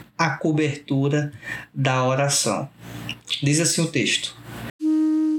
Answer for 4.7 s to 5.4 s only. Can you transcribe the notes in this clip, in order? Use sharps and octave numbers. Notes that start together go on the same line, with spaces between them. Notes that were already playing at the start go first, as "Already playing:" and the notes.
D#4